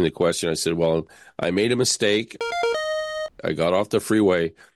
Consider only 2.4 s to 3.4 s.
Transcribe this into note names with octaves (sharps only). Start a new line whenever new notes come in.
A#4
F5
A#4
D#5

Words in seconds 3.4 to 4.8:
I got off the freeway.